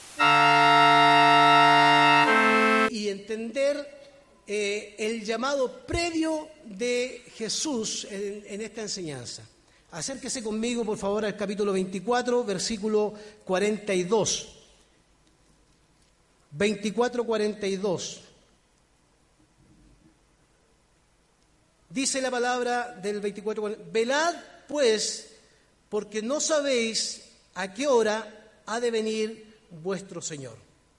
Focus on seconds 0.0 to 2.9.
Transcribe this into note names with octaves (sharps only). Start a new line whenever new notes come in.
D3 F5 A#5 E6
A3 C4 C5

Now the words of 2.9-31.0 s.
y entender eh, el llamado previo de Jesús en, esta enseñanza. Acérquese conmigo, por favor, al capítulo 24, versículo 42. 24-42. Dice la palabra del 24, velad pues, porque no sabéis a qué hora ha de venir vuestro Señor.